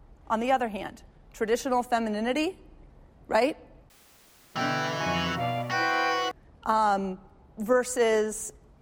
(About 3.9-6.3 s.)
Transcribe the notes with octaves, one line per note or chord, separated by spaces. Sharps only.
B2 D3 E3 E4 G5
F2 D#4 F#4 G#5
B2 D5 F5
E4 F#4 B4 C5 G5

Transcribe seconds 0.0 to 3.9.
On the other hand, traditional femininity, right?